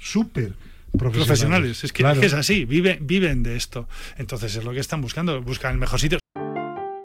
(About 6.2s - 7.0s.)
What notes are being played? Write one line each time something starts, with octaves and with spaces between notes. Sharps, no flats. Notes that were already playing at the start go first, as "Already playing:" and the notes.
D3 A3 G4 G5
F4 F5
G4 G5